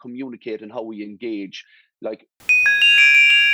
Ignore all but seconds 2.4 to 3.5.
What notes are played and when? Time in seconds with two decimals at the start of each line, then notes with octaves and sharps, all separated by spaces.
2.49 D#7
2.66 G#6
2.82 F7
2.98 D7
3.15 D7
3.30 F7